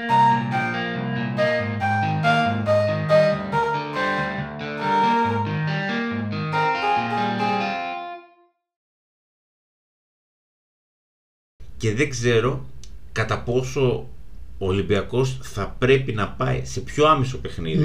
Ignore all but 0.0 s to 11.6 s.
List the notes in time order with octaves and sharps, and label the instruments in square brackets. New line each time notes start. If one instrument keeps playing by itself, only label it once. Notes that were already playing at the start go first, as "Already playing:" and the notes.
Already playing: [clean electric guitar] A#3
[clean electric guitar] C2 [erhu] A#5
[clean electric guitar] A#2
[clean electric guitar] F3 [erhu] G5
[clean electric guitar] A#3
C2
A#2
[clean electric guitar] A#3 [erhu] D#5
[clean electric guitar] G#2
[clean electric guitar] G#2 [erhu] G5
[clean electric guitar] D#3
[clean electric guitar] A#3 [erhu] F5
[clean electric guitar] G#2
[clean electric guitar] G#2 [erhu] D#5
[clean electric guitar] D#3
[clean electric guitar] G3 [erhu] D#5
[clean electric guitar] D2
[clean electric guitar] D2 [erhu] A#4
[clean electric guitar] D3
[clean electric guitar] G3 [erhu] C5
[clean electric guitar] D2
D2
D3
[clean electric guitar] G3 [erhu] A#4
[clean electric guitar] A#3
G#2
D#3
G3
A#3
G#2
D#3
[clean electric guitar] C4 [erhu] A#4
[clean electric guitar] F4
[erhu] G#4
[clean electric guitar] A#2
[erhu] G#4
[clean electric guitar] G3
[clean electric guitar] C4 [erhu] G#4
[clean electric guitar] F4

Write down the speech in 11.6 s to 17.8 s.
και δεν ξέρω κατά πόσο ο Ολυμπιακός θα πρέπει να πάει σε πιο άμεσο παιχνίδι.